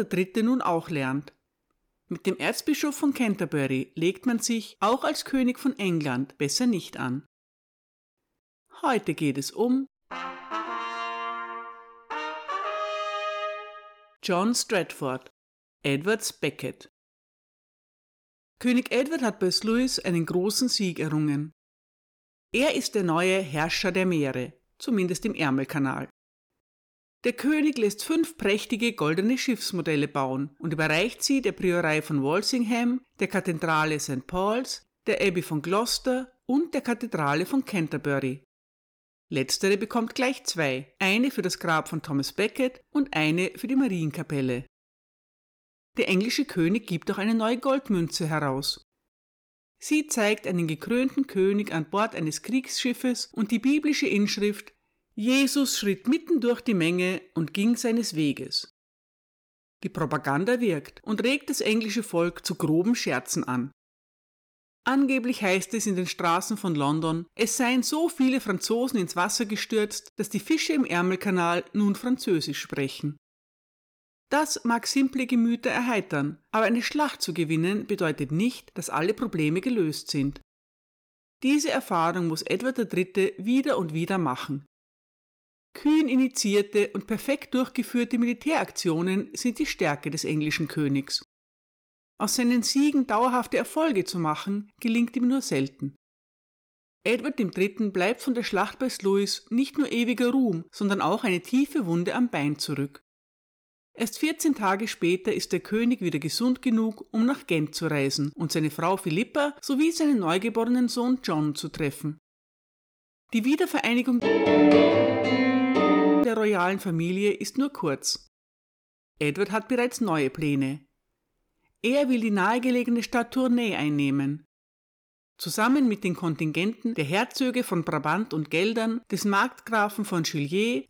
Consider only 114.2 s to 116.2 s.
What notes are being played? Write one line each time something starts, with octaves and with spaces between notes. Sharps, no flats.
C#4 E4 A4 A#4
D2 D3 F#3 D4 E5
A#3 E4 B4 C#5 D5
A2 C4
B3 C4
F#3 G3 D4 D#4 A4 D#5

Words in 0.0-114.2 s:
III. nun auch lernt. Mit dem Erzbischof von Canterbury legt man sich, auch als König von England, besser nicht an. Heute geht es um John Stratford, Edwards Becket. König Edward hat bei Sluis einen großen Sieg errungen. Er ist der neue Herrscher der Meere, zumindest im Ärmelkanal. Der König lässt fünf prächtige goldene Schiffsmodelle bauen und überreicht sie der Priorei von Walsingham, der Kathedrale St. Paul's, der Abbey von Gloucester und der Kathedrale von Canterbury. Letztere bekommt gleich zwei, eine für das Grab von Thomas Becket und eine für die Marienkapelle. Der englische König gibt auch eine neue Goldmünze heraus. Sie zeigt einen gekrönten König an Bord eines Kriegsschiffes und die biblische Inschrift Jesus schritt mitten durch die Menge und ging seines Weges. Die Propaganda wirkt und regt das englische Volk zu groben Scherzen an. Angeblich heißt es in den Straßen von London, es seien so viele Franzosen ins Wasser gestürzt, dass die Fische im Ärmelkanal nun Französisch sprechen. Das mag simple Gemüter erheitern, aber eine Schlacht zu gewinnen bedeutet nicht, dass alle Probleme gelöst sind. Diese Erfahrung muss Edward III. wieder und wieder machen. Kühn initiierte und perfekt durchgeführte Militäraktionen sind die Stärke des englischen Königs. Aus seinen Siegen dauerhafte Erfolge zu machen, gelingt ihm nur selten. Edward III. bleibt von der Schlacht bei Sluis nicht nur ewiger Ruhm, sondern auch eine tiefe Wunde am Bein zurück. Erst 14 Tage später ist der König wieder gesund genug, um nach Gent zu reisen und seine Frau Philippa sowie seinen neugeborenen Sohn John zu treffen. Die Wiedervereinigung